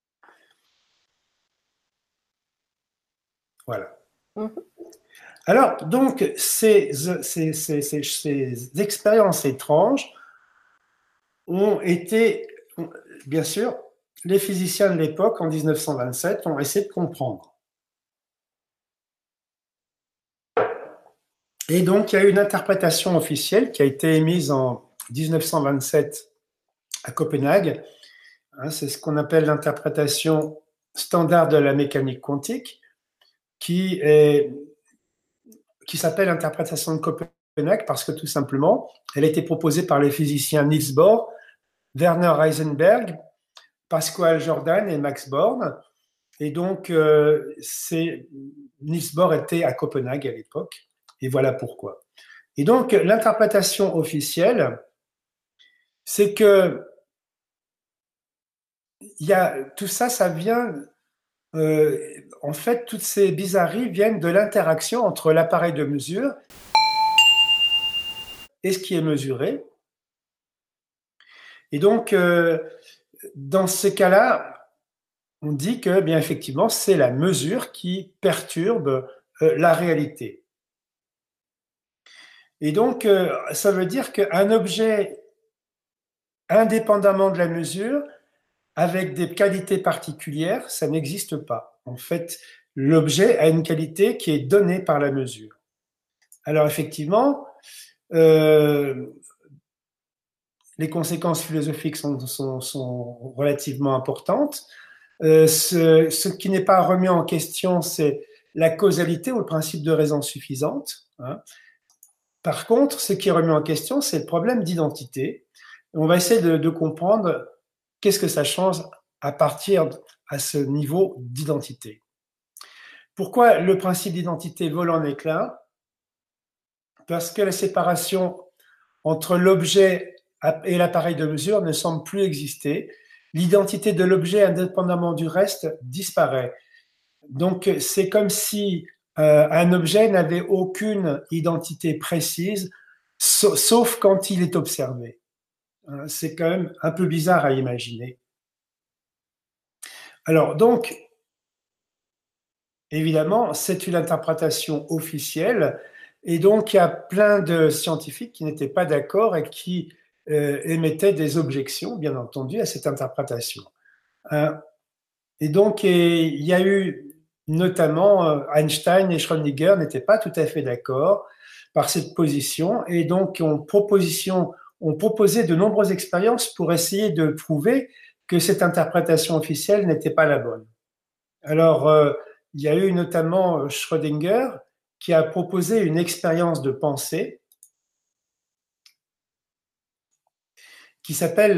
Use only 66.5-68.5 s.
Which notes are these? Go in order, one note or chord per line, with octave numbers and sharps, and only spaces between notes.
A5
F7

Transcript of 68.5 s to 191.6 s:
et ce qui est mesuré. Et donc, euh, dans ces cas-là, on dit que, bien effectivement, c'est la mesure qui perturbe euh, la réalité. Et donc, ça veut dire qu'un objet, indépendamment de la mesure, avec des qualités particulières, ça n'existe pas. En fait, l'objet a une qualité qui est donnée par la mesure. Alors effectivement, euh, les conséquences philosophiques sont, relativement importantes. Euh, ce, ce, qui n'est pas remis en question, c'est la causalité ou le principe de raison suffisante. Hein. Par contre, ce qui est remis en question, c'est le problème d'identité. On va essayer de, de comprendre qu'est-ce que ça change à partir à ce niveau d'identité. Pourquoi le principe d'identité vole en éclat? Parce que la séparation entre l'objet et l'appareil de mesure ne semble plus exister. L'identité de l'objet, indépendamment du reste, disparaît. Donc, c'est comme si euh, un objet n'avait aucune identité précise, sauf quand il est observé. Hein, c'est quand même un peu bizarre à imaginer. Alors, donc, Évidemment, c'est une interprétation officielle et donc il y a plein de scientifiques qui n'étaient pas d'accord et qui euh, émettaient des objections, bien entendu, à cette interprétation. Euh, et donc il y a eu notamment euh, Einstein et Schrödinger n'étaient pas tout à fait d'accord par cette position et donc on, proposition, on proposé de nombreuses expériences pour essayer de prouver que cette interprétation officielle n'était pas la bonne. Alors, il y a eu notamment euh, Schrödinger qui a proposé une expérience de pensée qui s'appelle